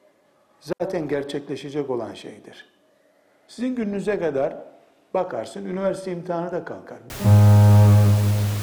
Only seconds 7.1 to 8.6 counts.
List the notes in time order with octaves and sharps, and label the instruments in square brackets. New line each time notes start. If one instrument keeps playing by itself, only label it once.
[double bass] G#2